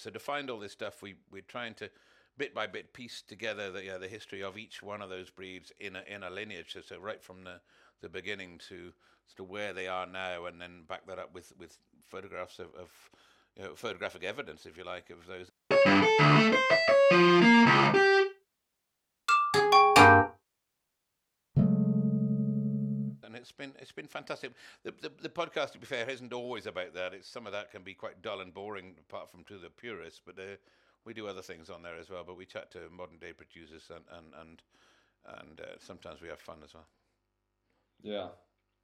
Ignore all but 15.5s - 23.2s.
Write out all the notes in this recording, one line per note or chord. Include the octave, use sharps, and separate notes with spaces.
C#5
G2
A4
D2
A3
C5
E5
C#5
F3
A#3
C#2
G4
D6 F6 E7
G#4
G5 C#6
G2 A#3 G4 G#5 D7 F7
C#3 F#3 G#3 A3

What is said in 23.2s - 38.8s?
And it's been it's been fantastic. The, the, the podcast, to be fair, isn't always about that. It's some of that can be quite dull and boring, apart from to the purists. But uh, we do other things on there as well. But we chat to modern day producers, and and and, and uh, sometimes we have fun as well. Yeah.